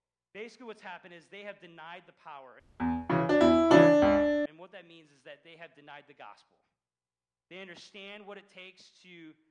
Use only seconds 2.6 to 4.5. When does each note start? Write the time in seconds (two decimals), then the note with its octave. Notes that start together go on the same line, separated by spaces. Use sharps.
2.80 E2
3.09 C#3 E3
3.29 D4
3.40 E2 E4
3.70 C#3 E3 D4
4.02 C#2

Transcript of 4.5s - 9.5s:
And what that means is that they have denied the gospel. They understand what it takes to